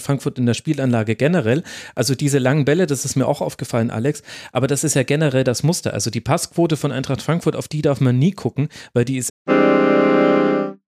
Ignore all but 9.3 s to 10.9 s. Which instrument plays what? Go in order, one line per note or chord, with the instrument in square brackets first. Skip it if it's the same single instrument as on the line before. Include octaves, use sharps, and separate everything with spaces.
[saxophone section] E3 G3 G#3 C4 D4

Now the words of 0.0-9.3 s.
Frankfurt in der Spielanlage generell. Also diese langen Bälle, das ist mir auch aufgefallen, Alex. Aber das ist ja generell das Muster. Also die Passquote von Eintracht Frankfurt, auf die darf man nie gucken, weil die ist